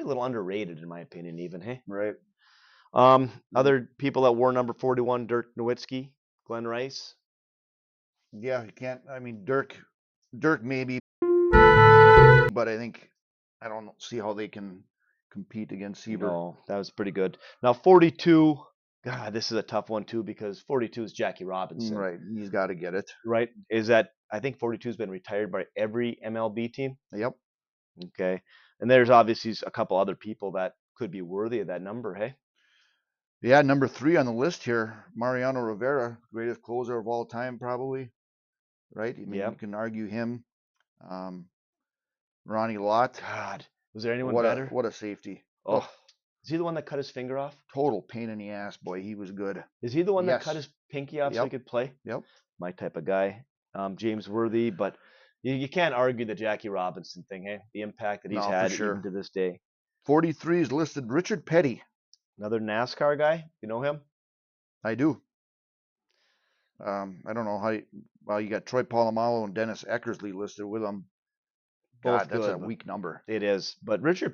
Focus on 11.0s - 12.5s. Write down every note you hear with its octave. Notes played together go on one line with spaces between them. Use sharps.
F4
D3 A3 A4 B4
A2 A4
C3 F#4 G4 A#4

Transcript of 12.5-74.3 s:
but I think I don't see how they can compete against Seaver. No, that was pretty good. Now 42. God, this is a tough one too because 42 is Jackie Robinson. Right. He's got to get it. Right? Is that I think 42 has been retired by every MLB team. Yep. Okay. And there's obviously a couple other people that could be worthy of that number. Hey. Yeah, number three on the list here, Mariano Rivera, greatest closer of all time, probably. Right? I mean, Yep. you can argue him. Um, Ronnie Lott. God, was there anyone what better? a what a safety. oh, oh. is he the one that cut his finger off? Total pain in the ass, boy. He was good. Is he the one that cut his pinky off so he could play? Yep. My type of guy. Um, James Worthy, but you, you can't argue the Jackie Robinson thing, hey? The impact that he's No, had sure. even to this day. 43 is listed Richard Petty. Another NASCAR guy. You know him? I do. Um, I don't know how. You, well, you got Troy Polamalu and Dennis Eckersley listed with him. Both God, that's good, a weak number. It is, but Richard